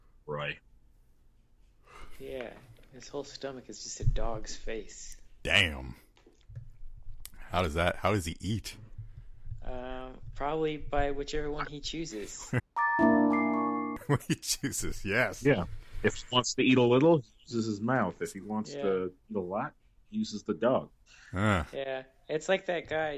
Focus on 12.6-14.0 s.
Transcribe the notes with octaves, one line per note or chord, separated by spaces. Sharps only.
A#5 D6 A6
A#3 D4 E4
G#5 D6 C7
C#6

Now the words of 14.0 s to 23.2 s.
when he chooses, yes. Yeah. If he wants to eat a little, he uses his mouth. If he wants Yeah. to eat a lot, he uses the dog. Ah, Yeah, it's like that guy.